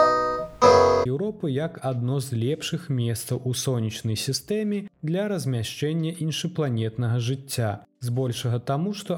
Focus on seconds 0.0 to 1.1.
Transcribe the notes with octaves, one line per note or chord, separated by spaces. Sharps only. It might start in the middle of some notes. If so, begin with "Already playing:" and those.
Already playing: B2 D#4
F#2 C#3 F#3 B3